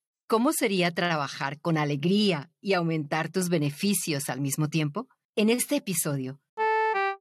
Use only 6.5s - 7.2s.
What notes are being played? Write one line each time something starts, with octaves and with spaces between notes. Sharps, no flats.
A4
G4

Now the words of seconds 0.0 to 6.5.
cómo sería trabajar con alegría y aumentar tus beneficios al mismo tiempo? En este episodio,